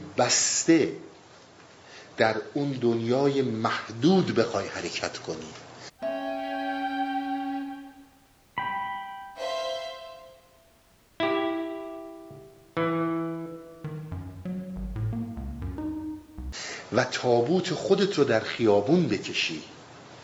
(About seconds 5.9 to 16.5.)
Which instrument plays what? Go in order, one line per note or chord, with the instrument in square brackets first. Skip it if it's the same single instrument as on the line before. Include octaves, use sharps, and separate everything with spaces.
[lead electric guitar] C#4 [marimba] E5 [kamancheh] G5
[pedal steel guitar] G5 B5
[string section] C5 E5 F5
[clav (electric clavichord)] E4 G4
E3
[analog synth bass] D#3
F#2
F#3
G#1
A2
A#3
C#2
F#2
D#4
C2